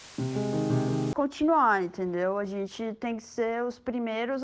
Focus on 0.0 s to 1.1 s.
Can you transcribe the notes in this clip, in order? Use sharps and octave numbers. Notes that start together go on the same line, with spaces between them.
C3
G#3
D#3
C3
D#3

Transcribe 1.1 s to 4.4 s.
continuar, entendeu? A gente tem que ser os primeiros